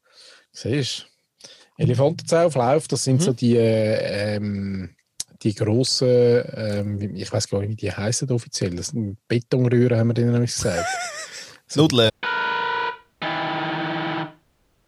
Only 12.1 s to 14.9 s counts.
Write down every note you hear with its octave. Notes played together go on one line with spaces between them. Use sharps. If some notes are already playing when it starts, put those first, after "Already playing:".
A#4 B4
D#3 E3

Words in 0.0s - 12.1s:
Siehst du? Elefantenzähnauflauf, das sind so die, äh, ähm, die grossen, ähm, ich weiß gar nicht, wie die heißen offiziell. Das sind Betonröhren, haben wir denen nämlich gesagt. So Nudeln.